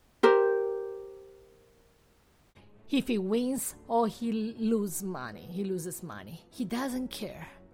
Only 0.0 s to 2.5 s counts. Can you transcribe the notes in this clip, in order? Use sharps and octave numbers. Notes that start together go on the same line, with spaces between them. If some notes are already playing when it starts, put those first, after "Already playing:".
G4 A#4 C5